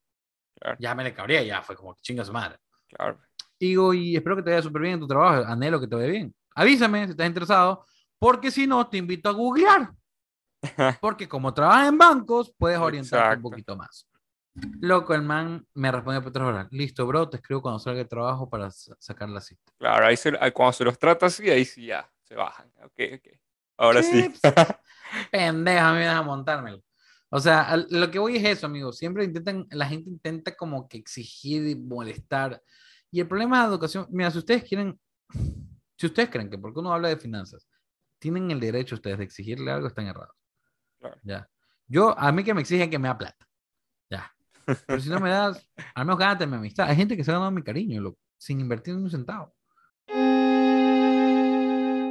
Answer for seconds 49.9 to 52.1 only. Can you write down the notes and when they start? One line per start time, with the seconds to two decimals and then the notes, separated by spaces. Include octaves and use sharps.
50.11 C4 G#4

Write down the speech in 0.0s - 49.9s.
Claro. Ya me le cabría, ya fue como chinga su madre. Claro. Digo, y espero que te vaya súper bien en tu trabajo. Anhelo que te vaya bien. Avísame si estás interesado, porque si no, te invito a googlear. Porque como trabajas en bancos, puedes orientarte Exacto. un poquito más. Loco, el man me respondió por tres horas. Listo, bro, te escribo cuando salga de trabajo para sa- sacar la cita. Claro, ahí se, ahí cuando se los trata así, ahí sí ya se bajan. Ok, ok. Ahora sí. Pendeja, me vas a montármelo. O sea, al- lo que voy es eso, amigo. Siempre intentan, la gente intenta como que exigir y molestar. Y el problema de la educación, mira, si ustedes quieren, si ustedes creen que porque uno habla de finanzas, tienen el derecho ustedes de exigirle algo, están errados. Claro. Ya. Yo, a mí que me exigen que me da plata. Pero si no me das, al menos gánate mi amistad. Hay gente que se ha ganado mi cariño, loco, sin invertir ni un centavo.